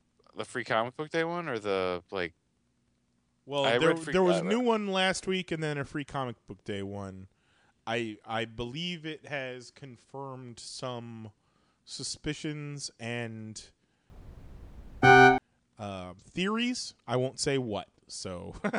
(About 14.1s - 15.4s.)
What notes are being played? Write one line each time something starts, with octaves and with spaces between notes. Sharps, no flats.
C3 F#5 G5